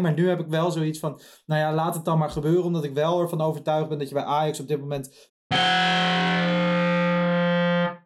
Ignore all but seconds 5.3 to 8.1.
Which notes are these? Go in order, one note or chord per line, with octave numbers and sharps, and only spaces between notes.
F3 F#5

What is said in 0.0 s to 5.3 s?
Maar nu heb ik wel zoiets van. Nou ja, laat het dan maar gebeuren. Omdat ik wel ervan overtuigd ben dat je bij Ajax op dit moment.